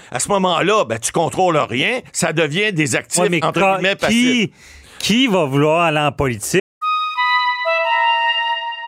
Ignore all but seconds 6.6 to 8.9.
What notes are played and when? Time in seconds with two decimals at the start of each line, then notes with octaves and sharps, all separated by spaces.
6.82 D#6
7.17 B5
7.65 E5
7.84 A#5